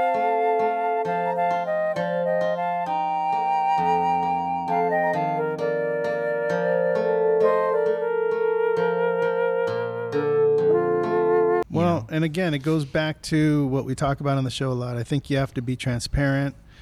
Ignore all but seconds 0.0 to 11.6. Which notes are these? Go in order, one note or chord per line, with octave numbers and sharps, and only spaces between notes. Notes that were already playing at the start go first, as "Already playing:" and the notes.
Already playing: C4 F5 A5
A3
A3
F3 F5 A5
A#5
F5 A5
F4
D#5 G5
F3 D5 F5
D#5 G5
F4
F5 A5
D#4 G5 A#5
A#3
F2
A#3
F2 F5 A5
D#5 G5
A#5
D#3 F5 A5
A#4
A#3 A#4 D5
A#3
F3
A3
A3 C5 D#5
A#4 D5
A3
A#4
A3
F3
F3
A#2
D3 A4
F2
D#4
F4
A3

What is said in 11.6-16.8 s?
Well, know? and again, it goes back to what we talk about on the show a lot. I think you have to be transparent.